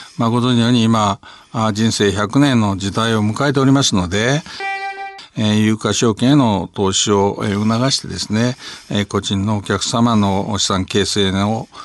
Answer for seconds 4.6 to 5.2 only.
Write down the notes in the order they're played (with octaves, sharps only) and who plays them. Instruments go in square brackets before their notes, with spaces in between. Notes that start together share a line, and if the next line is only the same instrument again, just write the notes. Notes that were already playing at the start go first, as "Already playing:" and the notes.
Already playing: [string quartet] G4